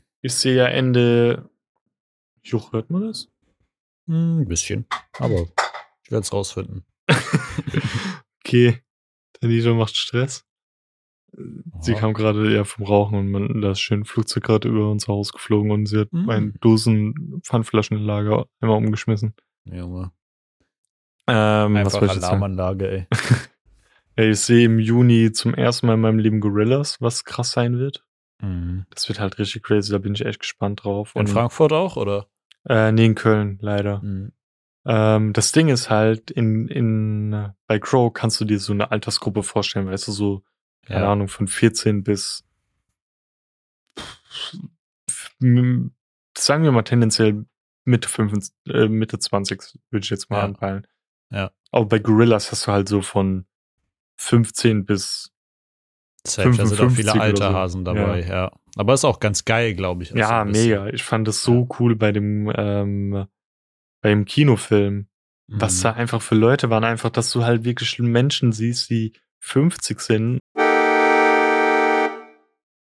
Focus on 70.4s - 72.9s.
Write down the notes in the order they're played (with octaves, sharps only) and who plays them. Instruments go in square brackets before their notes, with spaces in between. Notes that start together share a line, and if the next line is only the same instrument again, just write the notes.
[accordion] A#3 D#4 G4 A4 F#5 G5